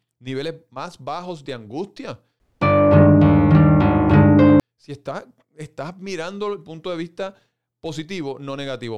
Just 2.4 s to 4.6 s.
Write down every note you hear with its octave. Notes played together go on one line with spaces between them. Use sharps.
G1 D5
G2 D#3 G#3
D#2
D#3 G3
G#1
G2 D3 G#3
C5